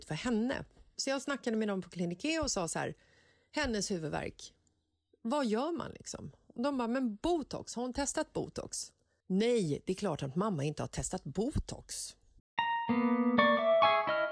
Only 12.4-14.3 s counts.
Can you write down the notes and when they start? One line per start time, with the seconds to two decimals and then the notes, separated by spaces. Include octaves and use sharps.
12.59 A#5
12.89 A#3 B3
13.38 A#3 D5 C#6
13.57 E5 D6
13.82 G#4 E5 G#5 C#6
14.07 E4 D#5 F6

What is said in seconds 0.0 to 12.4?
för henne. Så jag snackade med dem på Klinik och sa så här, hennes huvudvärk, vad gör man liksom? Och de bara, men botox, har hon testat botox? Nej, det är klart att mamma inte har testat botox.